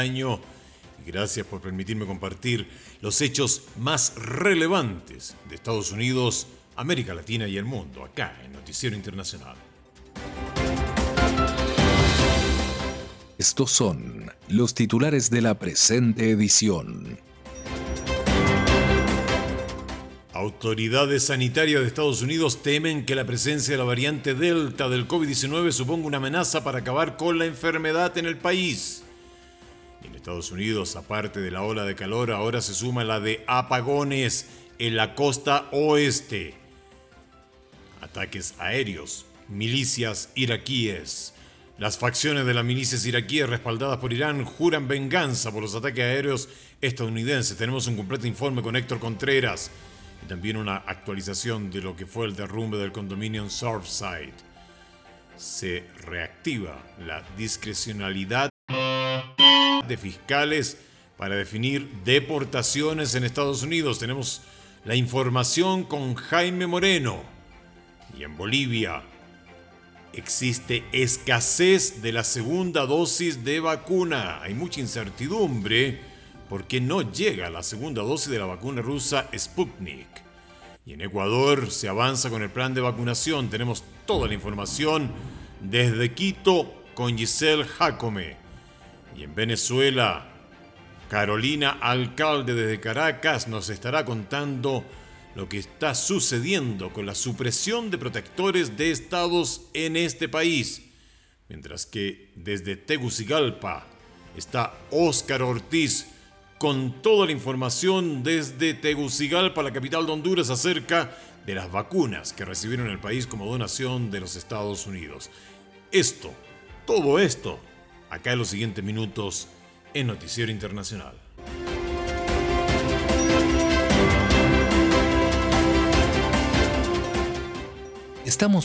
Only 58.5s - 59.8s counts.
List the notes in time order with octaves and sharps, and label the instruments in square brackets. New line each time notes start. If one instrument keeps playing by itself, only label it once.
[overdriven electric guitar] C3 C5
[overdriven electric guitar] C#4 [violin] A5 B5 [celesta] G7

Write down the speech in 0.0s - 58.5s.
año. Y gracias por permitirme compartir los hechos más relevantes de Estados Unidos, América Latina y el mundo, acá en Noticiero Internacional. Estos son los titulares de la presente edición. Autoridades sanitarias de Estados Unidos temen que la presencia de la variante Delta del COVID-19 suponga una amenaza para acabar con la enfermedad en el país. En Estados Unidos, aparte de la ola de calor, ahora se suma la de apagones en la costa oeste. Ataques aéreos, milicias iraquíes, las facciones de las milicias iraquíes respaldadas por Irán juran venganza por los ataques aéreos estadounidenses. Tenemos un completo informe con Héctor Contreras y también una actualización de lo que fue el derrumbe del condominio en Surfside. Se reactiva la discrecionalidad